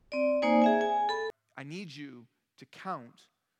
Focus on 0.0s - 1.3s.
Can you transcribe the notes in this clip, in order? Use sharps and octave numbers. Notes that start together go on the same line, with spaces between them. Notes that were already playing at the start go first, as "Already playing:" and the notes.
C4 D5
A#3 D#4 C5 D5 G#5
G#4 E5 G#5
G#5
A4 B5